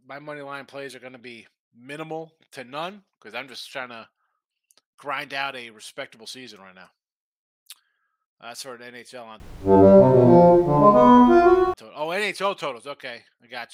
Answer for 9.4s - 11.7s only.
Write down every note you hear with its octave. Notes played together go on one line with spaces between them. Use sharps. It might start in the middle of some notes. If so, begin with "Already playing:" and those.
G2
G3
C3
B2
F3
D3
G#3
B3
F4
F#4